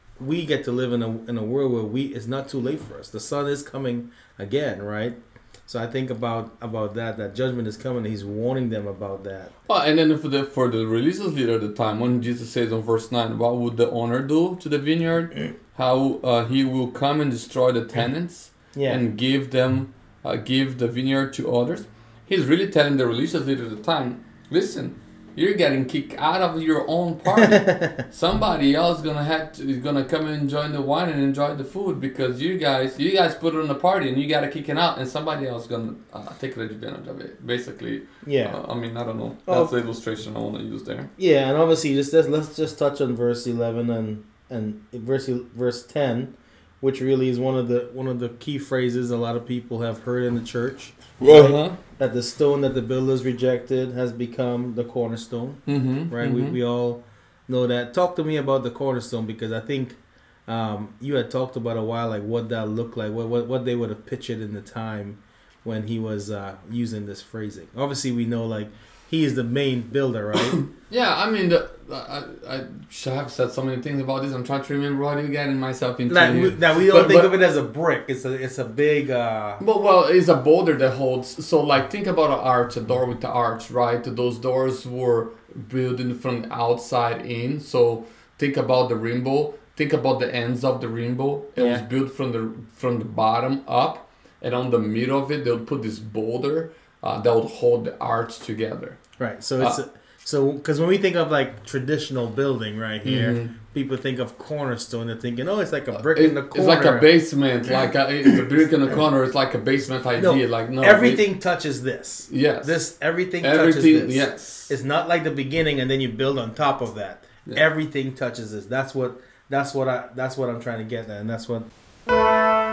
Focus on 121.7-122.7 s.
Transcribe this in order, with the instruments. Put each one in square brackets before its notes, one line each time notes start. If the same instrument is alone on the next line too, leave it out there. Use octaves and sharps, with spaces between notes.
[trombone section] A3 [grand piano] B4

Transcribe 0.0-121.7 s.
we get to live in a in a world where we it's not too late for us. The son is coming again, right? So I think about about that. That judgment is coming. He's warning them about that. Well, and then for the for the religious leader at the time, when Jesus says in verse nine, what would the owner do to the vineyard? How uh, he will come and destroy the tenants Yeah. and give them uh, give the vineyard to others. He's really telling the religious leader at the time, listen, you're getting kicked out of your own party. Somebody else gonna have to is gonna come and join the wine and enjoy the food because you guys you guys put it on the party and you gotta kick it out and somebody else gonna uh, take advantage of it. Basically, yeah. uh, I mean I don't know. Oh. That's the illustration I want to use there. Yeah, and obviously, just let's, let's just touch on verse eleven and and verse verse ten, which really is one of the one of the key phrases a lot of people have heard in the church. Uh-huh. That the stone that the builders rejected has become the cornerstone. Mm-hmm. Right? We we all know that. Talk to me about the cornerstone because I think um, you had talked about a while like what that looked like, what what, what they would have pictured in the time when he was uh, using this phrasing. Obviously, we know like he is the main builder, right? Yeah, I mean, the, I, I should have said so many things about this. I'm trying to remember what I'm getting myself into. Like, we, here. now we don't But- think but- of it as a brick. It's a it's a big. uh But well, it's a boulder that holds. So like, think about an arch, a door with the arch, right? Those doors were built in from the outside in. So think about the rainbow. Think about the ends of the rainbow. It was built from the from the bottom up, and on the middle of it, they'll put this boulder uh, that would hold the arch together. Right. So it's a, so because when we think of like traditional building right here, Mhm. people think of cornerstone. They're thinking, oh, it's like a brick It- in the corner. it's like a basement, like a, it's a brick in the corner. It's like a basement idea. like no, everything touches this. Yes. This everything, everything. touches this. Yes. It's not like the beginning and then you build on top of that. Yeah. Everything touches this. That's what that's what I that's what I'm trying to get at, and that's what